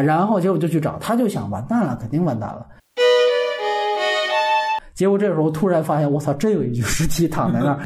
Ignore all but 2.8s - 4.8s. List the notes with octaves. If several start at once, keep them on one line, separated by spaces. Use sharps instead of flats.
B4 D#5
D5
G#4 D#5
F#4 D#5
A5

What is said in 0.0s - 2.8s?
然后结果就去找，他就想完蛋了，肯定完蛋了。